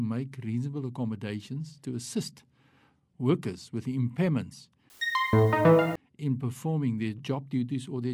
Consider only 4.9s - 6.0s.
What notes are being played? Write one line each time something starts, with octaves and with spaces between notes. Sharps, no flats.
A#6
C6
A2
D#4
E3
F5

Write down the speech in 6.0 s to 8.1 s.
in performing their job duties or their